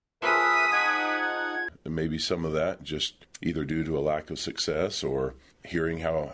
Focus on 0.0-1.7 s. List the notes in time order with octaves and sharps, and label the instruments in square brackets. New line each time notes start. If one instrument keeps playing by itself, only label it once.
[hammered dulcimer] F3 G#4 [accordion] A#4 B4 E5 [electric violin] D#6 B6
[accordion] D#4 F#5 [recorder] G#6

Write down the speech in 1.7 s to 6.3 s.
maybe some of that just either due to a lack of success or hearing how